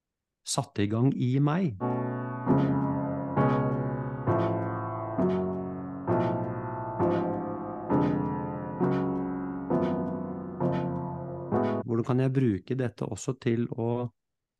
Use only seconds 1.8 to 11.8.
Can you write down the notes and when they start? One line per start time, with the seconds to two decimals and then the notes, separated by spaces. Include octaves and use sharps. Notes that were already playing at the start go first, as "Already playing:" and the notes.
Already playing: B2 A3 C#4 F#4
2.46 F#1 F2 C#3 G#3
3.36 C#2 B2 G#3 C#4
4.27 A1 A2 F3
5.18 F#1 F#2 C#3 F#3
6.08 B1 A2 F3
6.99 A1 G#2 F3
7.89 F1 F2 D3 G#3
8.80 C#2 C#3 F#3
9.70 G#1 F#2 F3 B3
10.60 F#1 F2 F3
11.52 A2 G#3 B3 F#4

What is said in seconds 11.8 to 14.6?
Hvordan kan jeg bruke dette også til å,